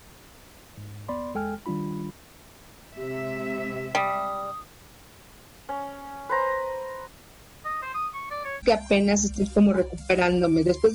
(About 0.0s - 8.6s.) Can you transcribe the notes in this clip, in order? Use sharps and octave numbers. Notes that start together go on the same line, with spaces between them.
G#2
D#2 B3 D5 B5 C6
E2 G#3 A4 G5 G#5 F6
D#3 G3 D4 F4 B5
C3 G#3 G4 E5
G3 D#6
C#4
B4 C5 A#5
D#5
C5
D#6
C#6
D5
C#5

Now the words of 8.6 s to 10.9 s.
que apenas estoy como recuperándome. Después